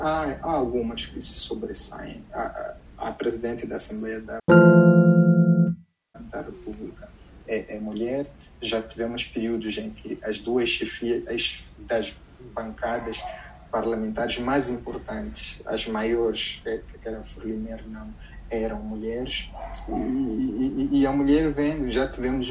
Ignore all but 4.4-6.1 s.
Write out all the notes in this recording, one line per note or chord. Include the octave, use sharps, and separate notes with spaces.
E3 F3 A3 F6